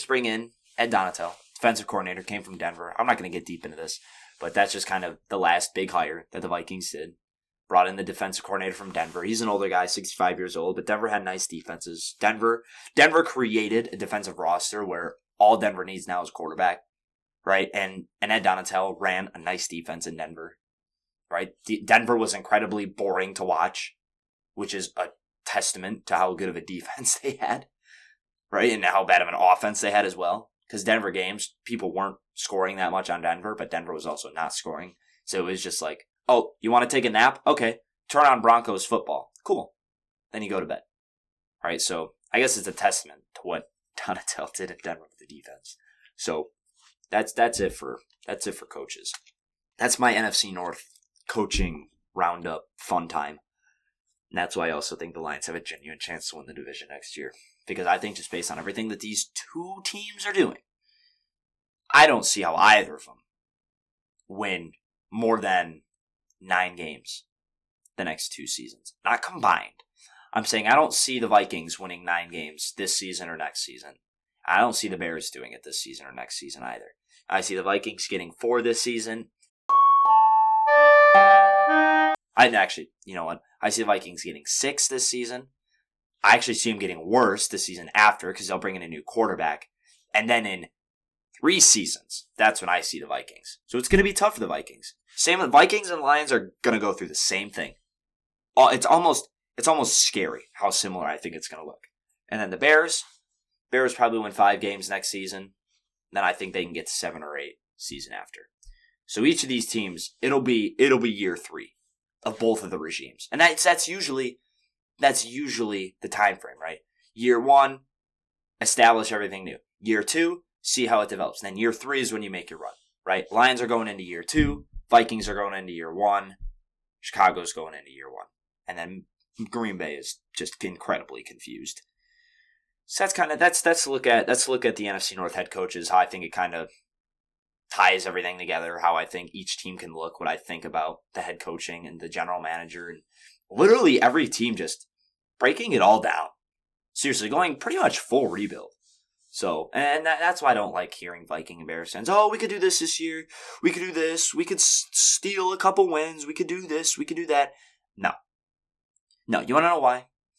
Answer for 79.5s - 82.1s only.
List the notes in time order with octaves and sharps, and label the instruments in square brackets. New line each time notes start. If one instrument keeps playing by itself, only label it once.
[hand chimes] C#6
A5
[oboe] D5
[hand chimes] G5
[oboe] D#4